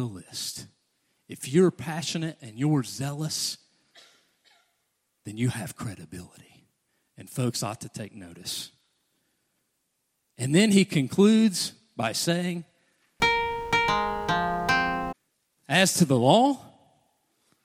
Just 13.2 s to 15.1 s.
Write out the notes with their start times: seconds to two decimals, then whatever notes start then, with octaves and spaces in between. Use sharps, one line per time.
13.22 A#4
13.73 A#4
13.88 G#3
14.29 F3
14.69 C4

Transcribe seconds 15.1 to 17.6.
As to the law,